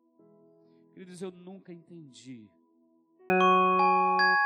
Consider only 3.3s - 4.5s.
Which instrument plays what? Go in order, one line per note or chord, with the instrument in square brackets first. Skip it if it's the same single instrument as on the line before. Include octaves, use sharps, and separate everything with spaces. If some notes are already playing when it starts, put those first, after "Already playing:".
Already playing: [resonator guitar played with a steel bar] F#3 [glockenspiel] D#7
[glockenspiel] C#6
G#5
G#6